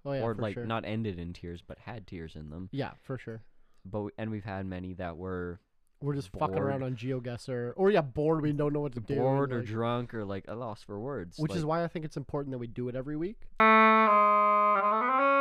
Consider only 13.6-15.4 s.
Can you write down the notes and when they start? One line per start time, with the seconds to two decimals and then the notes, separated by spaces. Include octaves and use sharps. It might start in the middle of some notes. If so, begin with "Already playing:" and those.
Already playing: A3
14.07 G#3
14.75 G3
14.81 G#3
14.92 A3
15.01 B3
15.10 C4
15.19 C#4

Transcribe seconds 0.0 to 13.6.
Oh yeah. or like sure. not ended in tears but had tears in them. Yeah, for sure. But and we've had many that were We're just fucking around on GeoGuessr, or yeah, bored. We don't know what to do. bored or like- drunk or like a loss for words. which is why I think it's important that we do it every week.